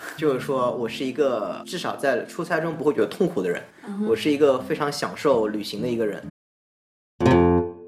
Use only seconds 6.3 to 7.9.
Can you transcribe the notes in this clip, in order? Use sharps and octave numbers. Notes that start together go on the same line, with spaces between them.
F2
C3
F2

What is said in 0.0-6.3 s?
就是说我是一个至少在出差中不会觉得痛苦的人。我是一个非常享受旅行的一个人。